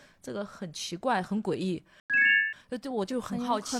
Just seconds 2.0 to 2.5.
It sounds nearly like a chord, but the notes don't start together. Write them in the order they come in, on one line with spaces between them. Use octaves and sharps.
G#6 E7 C#7 A6 F7